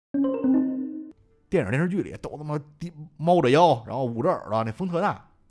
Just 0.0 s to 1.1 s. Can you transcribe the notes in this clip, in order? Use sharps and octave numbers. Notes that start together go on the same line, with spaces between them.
C#4
C5
A#4
C4
D#4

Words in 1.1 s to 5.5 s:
电影电视剧里都他妈低猫着腰，然后捂着耳朵，那风特大，